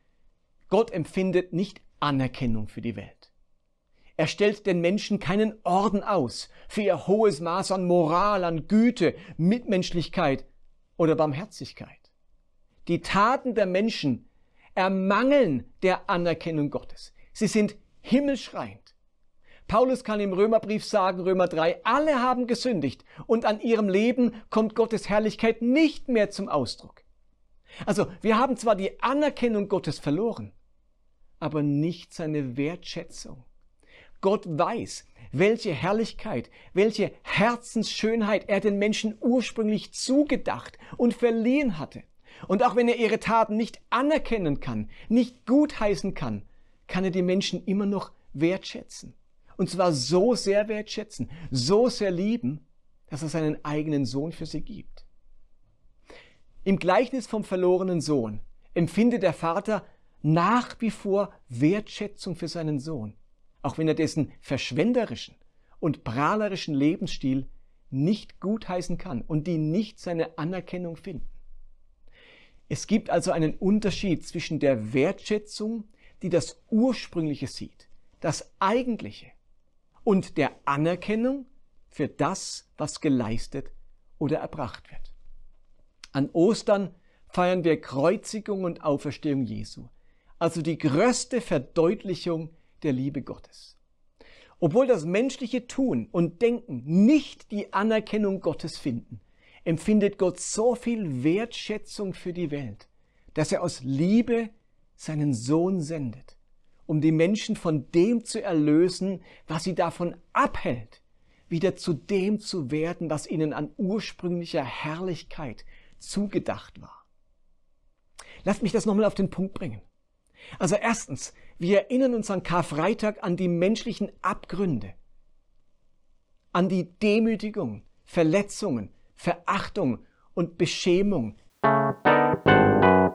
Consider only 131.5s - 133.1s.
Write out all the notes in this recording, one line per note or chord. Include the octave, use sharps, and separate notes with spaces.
C#3 A3
D3 B3 D#4 A4 A#4 D5
G#1 G2 C5 F#5 A5
F#2 B4